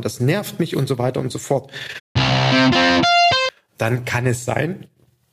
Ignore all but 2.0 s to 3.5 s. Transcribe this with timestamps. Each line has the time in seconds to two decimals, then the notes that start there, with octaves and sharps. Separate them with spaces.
2.16 C2
2.52 C3 C4
2.73 C4 F4
3.04 F5
3.32 C5